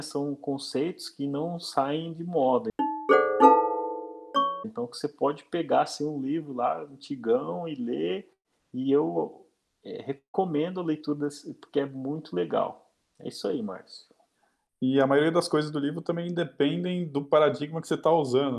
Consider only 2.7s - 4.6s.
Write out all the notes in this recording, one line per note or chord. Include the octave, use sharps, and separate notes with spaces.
D#4
G#4 A4 C5 D5 F#5
D#4 E4 A4 B4 F5 A5
C#5 C#6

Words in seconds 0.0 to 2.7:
São conceitos que não saem de moda.